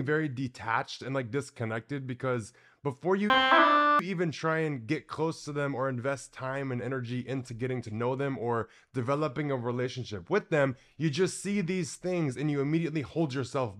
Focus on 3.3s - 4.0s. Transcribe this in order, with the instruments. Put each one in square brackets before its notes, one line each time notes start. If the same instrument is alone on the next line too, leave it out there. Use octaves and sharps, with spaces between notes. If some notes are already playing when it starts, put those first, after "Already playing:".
Already playing: [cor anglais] C4
E4
D4